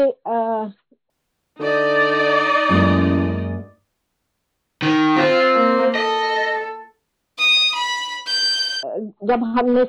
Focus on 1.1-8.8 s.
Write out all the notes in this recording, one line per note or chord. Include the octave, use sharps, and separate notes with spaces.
D3 D#4 D5 D#5
A1 F#2 G#3 A#3
D#3
C4 F4
A#3
A4 D#5
D#6
B5
G6